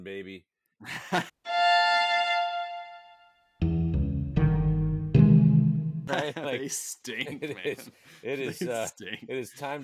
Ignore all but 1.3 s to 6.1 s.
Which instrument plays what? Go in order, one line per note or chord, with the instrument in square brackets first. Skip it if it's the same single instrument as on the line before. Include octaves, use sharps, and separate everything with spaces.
[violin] F5 A5
[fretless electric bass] E2
C#2
G1 D3 D#3
C3 D#3 E3 G#3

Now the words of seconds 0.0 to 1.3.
baby. Right?